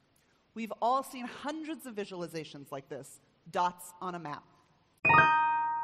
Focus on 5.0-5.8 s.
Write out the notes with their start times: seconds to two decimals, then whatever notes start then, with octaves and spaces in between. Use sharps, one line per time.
5.05 D#7
5.09 A#5
5.13 D#6
5.18 G6